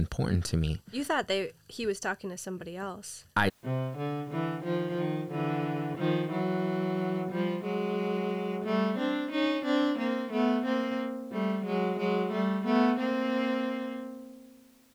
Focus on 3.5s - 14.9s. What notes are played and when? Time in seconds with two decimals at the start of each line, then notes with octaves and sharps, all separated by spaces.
3.64 C3
3.97 D3
4.30 D3 E3
4.64 D#3 F3
4.97 D#3
5.31 D3 E3
5.98 D#3 F3
6.31 E3 F#3
7.31 F3 G3
7.64 F#3 G#3
8.65 G3 A3
8.98 C4 D4
9.32 C#4 D#4
9.65 C4 D4
9.99 A#3 C4
10.32 A3 B3
10.65 A#3 C4
11.32 G3 A3
11.66 F#3 G#3
11.99 F#3 G#3
12.32 G3 A3
12.66 A3 B3
12.99 A#3 C4